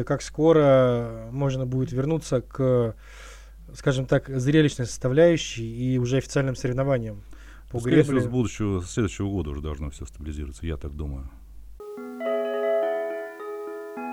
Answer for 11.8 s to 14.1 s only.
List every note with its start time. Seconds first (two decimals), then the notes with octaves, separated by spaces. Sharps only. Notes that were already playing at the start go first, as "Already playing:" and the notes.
Already playing: G#4
11.97 B3
12.20 E5
12.25 G#4 C#5
12.45 C#5
12.54 G#4
12.63 E5
12.83 E4 F#5
13.10 E4
13.40 G#4
13.67 E4
13.97 B3 G#5